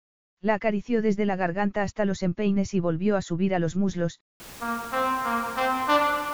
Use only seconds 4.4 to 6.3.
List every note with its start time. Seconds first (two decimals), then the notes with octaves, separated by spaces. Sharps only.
4.61 A#3
4.92 C4
5.24 A#3
5.56 C4
5.88 D4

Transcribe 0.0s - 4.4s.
La acarició desde la garganta hasta los empeines y volvió a subir a los muslos,